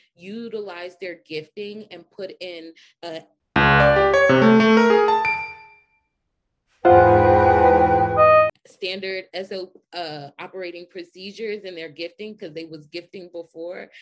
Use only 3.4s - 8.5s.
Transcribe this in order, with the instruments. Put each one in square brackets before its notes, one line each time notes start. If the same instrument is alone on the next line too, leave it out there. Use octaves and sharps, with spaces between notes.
[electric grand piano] C#2
D5
G4
C#5
C3
A3
A3
A#4
G#4
A5
D7
[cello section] E2 G#2 G#4 [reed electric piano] F4 C5 F#5 [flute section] B4 G5
[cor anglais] D#5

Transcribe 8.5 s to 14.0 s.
standard SO uh, operating procedures in their gifting because they was gifting before